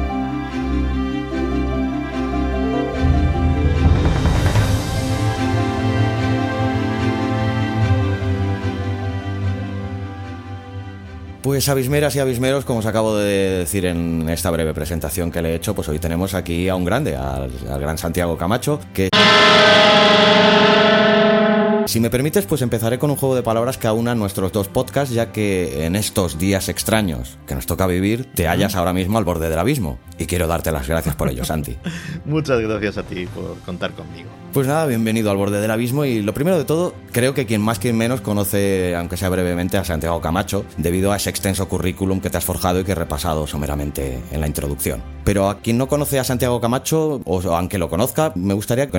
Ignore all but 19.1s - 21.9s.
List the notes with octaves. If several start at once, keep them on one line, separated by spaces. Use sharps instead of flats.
G#3 A3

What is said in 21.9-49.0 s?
si me permites, pues empezaré con un juego de palabras que aúna nuestros dos podcasts, ya que en estos días extraños que nos toca vivir, te hallas ahora mismo al borde del abismo. Y quiero darte las gracias por ello, Santi. Muchas gracias a ti por contar conmigo. Pues nada, bienvenido al borde del abismo y lo primero de todo, creo que quien más quien menos conoce, aunque sea brevemente, a Santiago Camacho, debido a ese extenso currículum que te has forjado y que he repasado someramente en la introducción. Pero a quien no conoce a Santiago Camacho, o aunque lo conozca, me gustaría que